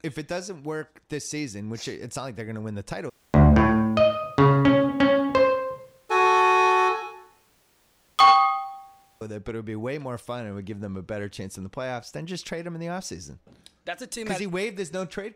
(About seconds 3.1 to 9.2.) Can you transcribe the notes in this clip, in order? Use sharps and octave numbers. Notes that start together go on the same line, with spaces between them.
D2
A2
D#5
C#3
C#4
C#4
C5
F#4 A4 G#5
G5 C#6 D#6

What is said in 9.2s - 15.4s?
with it, but it would be way more fun and would give them a better chance in the playoffs. Then just trade him in the offseason. That's a team because he waived his no trade